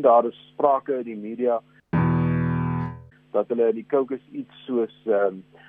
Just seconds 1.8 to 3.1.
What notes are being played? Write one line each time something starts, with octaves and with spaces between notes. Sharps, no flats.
E2 B2